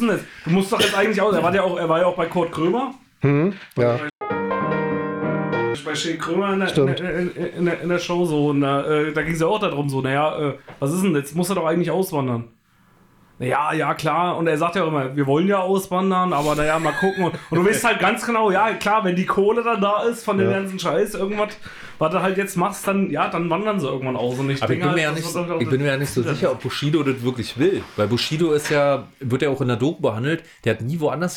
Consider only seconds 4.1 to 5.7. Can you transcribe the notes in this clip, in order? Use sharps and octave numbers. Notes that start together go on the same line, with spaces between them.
G#4
G2 A#4
C5
D#3 G3 A#3
A#4
G2
D#3 G3 A#3
A#2 A#4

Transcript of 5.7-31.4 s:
Bei, Shane Krömer in der, in, in, in der Show so. Und da, äh, da ging es ja auch darum, so, naja, äh, was ist denn jetzt? Muss er doch eigentlich auswandern. Ja, ja, klar. Und er sagt ja auch immer, wir wollen ja auswandern, aber naja, mal gucken. Und, und du weißt halt ganz genau, ja, klar, wenn die Kohle dann da ist von dem Ja. ganzen Scheiß, irgendwas, was du halt jetzt machst, dann, ja, dann wandern sie irgendwann aus. Und ich Aber ich bin, mir ja halt, nicht, ich bin mir ja nicht so sicher, ob Bushido das wirklich will. Weil Bushido ist ja, wird ja auch in der Doku behandelt, der hat nie woanders